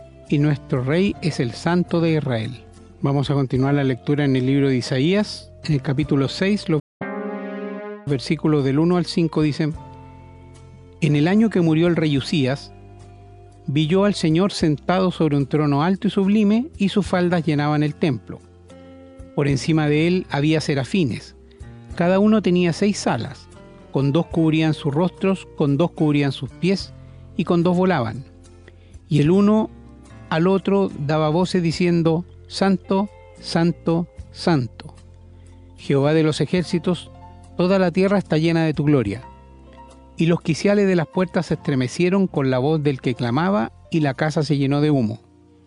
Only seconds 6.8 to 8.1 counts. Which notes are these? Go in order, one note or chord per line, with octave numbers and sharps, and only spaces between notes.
G3 G#3 C4 C#4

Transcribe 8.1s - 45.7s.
versículos del 1 al 5 dicen, En el año que murió el rey Usías, vi al Señor sentado sobre un trono alto y sublime, y sus faldas llenaban el templo. Por encima de él había serafines, cada uno tenía seis alas, con dos cubrían sus rostros, con dos cubrían sus pies, y con dos volaban y el uno al otro daba voces diciendo, Santo, Santo, Santo. Jehová de los ejércitos, toda la tierra está llena de tu gloria. Y los quiciales de las puertas se estremecieron con la voz del que clamaba, y la casa se llenó de humo.